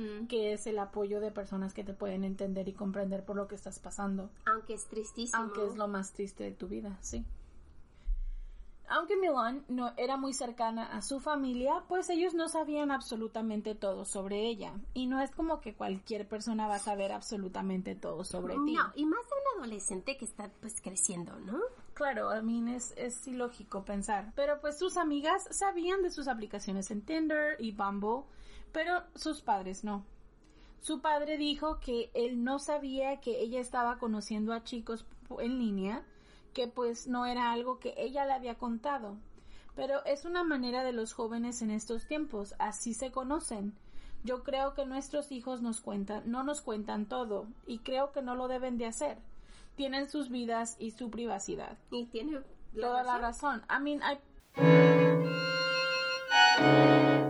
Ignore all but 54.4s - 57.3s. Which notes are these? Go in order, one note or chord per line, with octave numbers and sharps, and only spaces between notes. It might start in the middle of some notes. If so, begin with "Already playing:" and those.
D3 E3 C#4 B4 C#5
C5 F6
F#5 G#5 A#5 F#6
D2 C#3 C#4 D#4 F#5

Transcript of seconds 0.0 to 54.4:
que es el apoyo de personas que te pueden entender y comprender por lo que estás pasando. Aunque es tristísimo. Aunque es lo más triste de tu vida, sí. Aunque Milan no era muy cercana a su familia, pues ellos no sabían absolutamente todo sobre ella. Y no es como que cualquier persona va a saber absolutamente todo sobre ti. No, y más de un adolescente que está pues creciendo, ¿no? Claro, a mí es, es ilógico pensar. Pero pues sus amigas sabían de sus aplicaciones en Tinder y Bumble, pero sus padres no. Su padre dijo que él no sabía que ella estaba conociendo a chicos en línea, que pues no era algo que ella le había contado. Pero es una manera de los jóvenes en estos tiempos, así se conocen. Yo creo que nuestros hijos nos cuentan, no nos cuentan todo, y creo que no lo deben de hacer. Tienen sus vidas y su privacidad Y tiene toda la razón. I mean, hay,